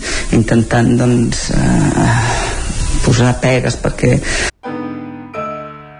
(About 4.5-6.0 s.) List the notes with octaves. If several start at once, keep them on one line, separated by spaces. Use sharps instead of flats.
G#2 D3 B3 B4 G5
D2 A3 D#5 D#6 E6 D7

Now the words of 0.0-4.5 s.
intentant doncs eh, posar pegues perquè